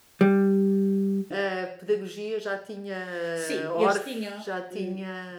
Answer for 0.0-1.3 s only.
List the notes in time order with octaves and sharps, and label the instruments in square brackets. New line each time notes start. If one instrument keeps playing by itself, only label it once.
[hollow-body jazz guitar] G3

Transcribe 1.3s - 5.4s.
a pedagogia já tinha Sim, eles ORF, tinham. já tinha.